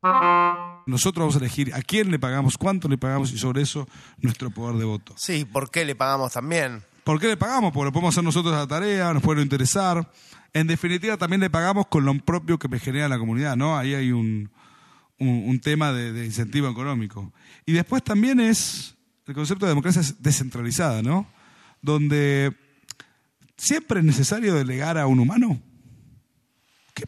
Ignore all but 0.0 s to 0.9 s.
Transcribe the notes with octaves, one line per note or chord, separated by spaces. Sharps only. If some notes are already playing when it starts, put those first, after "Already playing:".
F#3
C4
F3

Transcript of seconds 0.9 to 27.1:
y nosotros vamos a elegir a quién le pagamos, cuánto le pagamos y sobre eso nuestro poder de voto. Sí, ¿por qué le pagamos también? ¿Por qué le pagamos? Porque lo podemos hacer nosotros la tarea, nos puede interesar. En definitiva, también le pagamos con lo propio que me genera la comunidad, ¿no? Ahí hay un, un, un tema de, de incentivo económico. Y después también es el concepto de democracia descentralizada, ¿no? Donde siempre es necesario delegar a un humano. ¿Qué